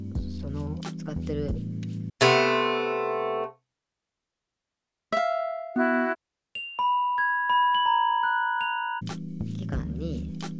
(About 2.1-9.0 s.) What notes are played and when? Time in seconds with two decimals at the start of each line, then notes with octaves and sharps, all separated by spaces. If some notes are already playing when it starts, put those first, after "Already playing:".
2.21 C3 A3 B3
5.12 E5 F5
5.76 B3 E4 F#4 F#6
6.55 F7
6.79 B5
7.18 G#6
7.50 B5
7.75 F#7
7.86 A#5
8.23 F#6
8.61 F7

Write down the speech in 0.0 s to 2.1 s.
その使ってる